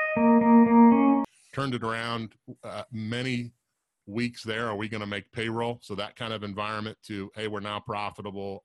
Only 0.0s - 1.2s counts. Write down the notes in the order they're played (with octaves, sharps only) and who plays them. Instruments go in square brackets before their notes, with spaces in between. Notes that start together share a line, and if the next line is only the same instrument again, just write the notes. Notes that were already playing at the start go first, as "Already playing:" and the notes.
Already playing: [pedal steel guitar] D#5
A#3
A#3
A#3
C#4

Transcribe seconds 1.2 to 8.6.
Turned it around. Uh, many weeks there. Are we going to make payroll? So that kind of environment to hey, we're now profitable.